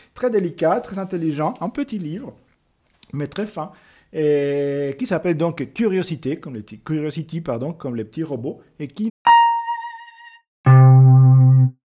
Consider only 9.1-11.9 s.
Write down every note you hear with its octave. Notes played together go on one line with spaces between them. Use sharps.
A#5
C3